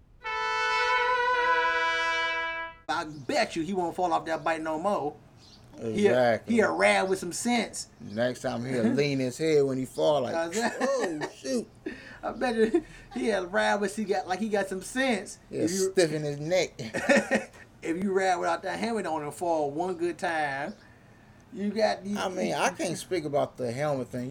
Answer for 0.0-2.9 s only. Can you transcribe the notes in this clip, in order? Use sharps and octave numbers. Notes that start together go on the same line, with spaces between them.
A4 B4
E4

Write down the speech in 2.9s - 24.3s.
I bet you he won't fall off that bike no more. He a, Exactly. he a rad with some sense. Next time he'll lean his head when he fall like, that? oh shoot, I bet you he a ride with he got like he got some sense. he'll stiffen his neck. if you ride without that helmet on and fall one good time, You got. I mean, I can't speak about the helmet thing.